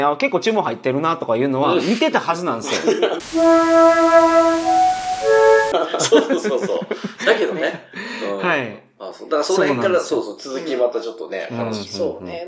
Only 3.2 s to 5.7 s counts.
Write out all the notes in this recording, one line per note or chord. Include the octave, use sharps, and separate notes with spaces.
E4
F#5
A4 C#5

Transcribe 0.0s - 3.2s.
あ結構注文入ってるなとかいうのは見てたはずなんですよ。